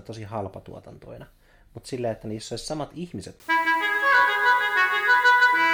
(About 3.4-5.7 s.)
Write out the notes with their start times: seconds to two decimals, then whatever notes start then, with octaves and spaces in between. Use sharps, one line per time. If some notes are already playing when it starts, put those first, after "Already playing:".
3.49 E4
3.66 E4
3.81 G#4
4.03 C#5
4.13 B4
4.28 G#4
4.45 B4
4.61 G#4
4.76 F#4
4.92 G#4
5.08 B4
5.24 B4
5.40 B4
5.56 E4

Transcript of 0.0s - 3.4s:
tosi halpatuotantoina. Mutta silleen, että niissä olisi samat ihmiset